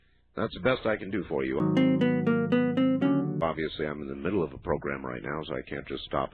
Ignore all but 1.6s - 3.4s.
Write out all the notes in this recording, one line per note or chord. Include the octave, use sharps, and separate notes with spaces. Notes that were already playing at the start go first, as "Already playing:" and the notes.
Already playing: G#2 D#3 F#3
C4
B3
A#3
B3
C4
D#2 D3 F#3 C#4